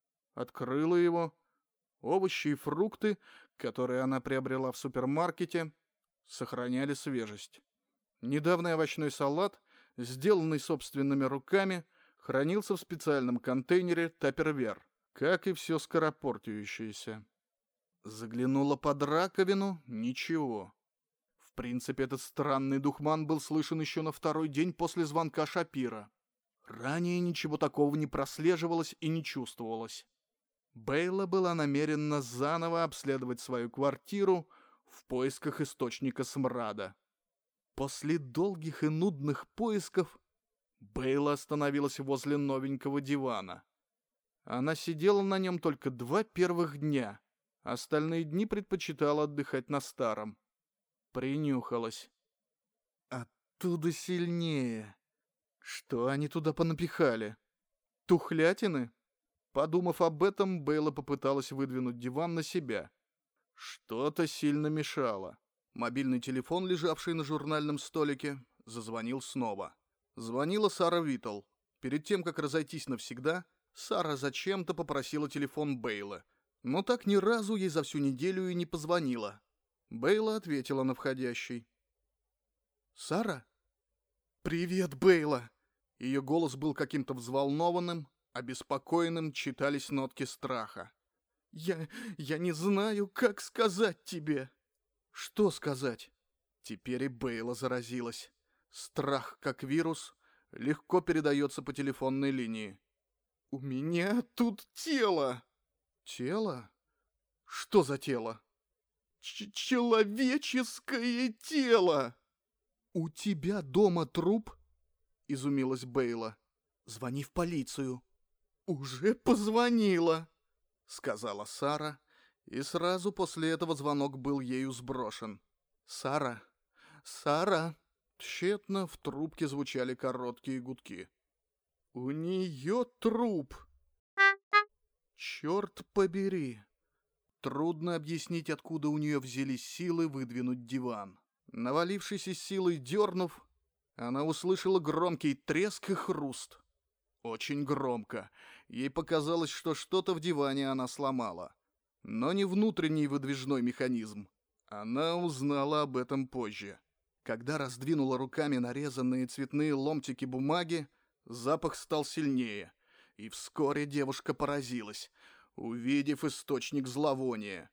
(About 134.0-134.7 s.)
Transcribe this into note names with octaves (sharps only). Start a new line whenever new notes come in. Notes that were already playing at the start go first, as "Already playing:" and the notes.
G4
G#4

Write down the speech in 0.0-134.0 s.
открыла его. Овощи и фрукты, которые она приобрела в супермаркете, сохраняли свежесть. Недавний овощной салат, сделанный собственными руками, хранился в специальном контейнере Тапервер, как и все скоропортящееся. Заглянула под раковину— ничего. В принципе, этот странный духман был слышен еще на второй день после звонка Шапира. Ранее ничего такого не прослеживалось и не чувствовалось. Бейла была намерена заново обследовать свою квартиру в поисках источника смрада. После долгих и нудных поисков Бейла остановилась возле новенького дивана. Она сидела на нем только два первых дня, остальные дни предпочитала отдыхать на старом. Принюхалась. Оттуда сильнее. Что они туда понапихали? Тухлятины? Подумав об этом, Бейла попыталась выдвинуть диван на себя. Что-то сильно мешало. Мобильный телефон, лежавший на журнальном столике, зазвонил снова. Звонила Сара Витл. Перед тем, как разойтись навсегда, Сара зачем-то попросила телефон Бейла, но так ни разу ей за всю неделю и не позвонила. Бейла ответила на входящий. «Сара?» «Привет, Бейла!» Ее голос был каким-то взволнованным, обеспокоенным читались нотки страха. «Я... я не знаю, как сказать тебе!» «Что сказать?» Теперь и Бейла заразилась. Страх, как вирус, легко передается по телефонной линии. «У меня тут тело!» «Тело? Что за тело?» «Человеческое тело!» «У тебя дома труп?»— изумилась Бейла. «Звони в полицию». «Уже позвонила»,— сказала Сара, и сразу после этого звонок был ею сброшен. «Сара! Сара!» Тщетно в трубке звучали короткие гудки. «У нее труп!